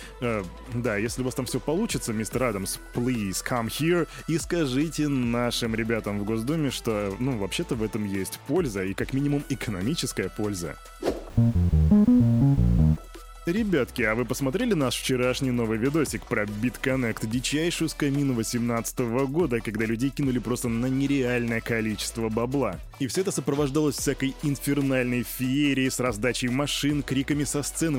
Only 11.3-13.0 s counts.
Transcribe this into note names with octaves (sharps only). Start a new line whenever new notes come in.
A#2
F2
D#2
G#3
B3
A#2
C#3
A#1
D#2